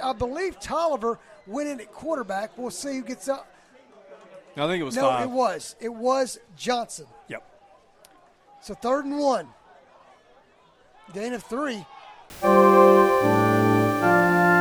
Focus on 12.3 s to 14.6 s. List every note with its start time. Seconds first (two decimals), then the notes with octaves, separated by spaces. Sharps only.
12.43 G3 F4 C5 D5 G5
13.23 A2 G3 D4
14.02 F3 D4 F4 F5 A5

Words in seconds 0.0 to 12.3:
I believe Tolliver went in at quarterback. We'll see who gets up. I think it was no, five. it was. It was Johnson. Yep. So third and one. Gain of three.